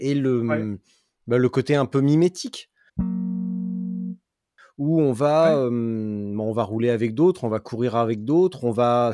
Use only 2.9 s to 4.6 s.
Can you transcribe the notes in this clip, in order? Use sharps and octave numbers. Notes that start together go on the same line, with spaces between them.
F#3 A#3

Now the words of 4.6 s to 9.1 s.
où on va, on va rouler avec d'autres, on va courir avec d'autres, on va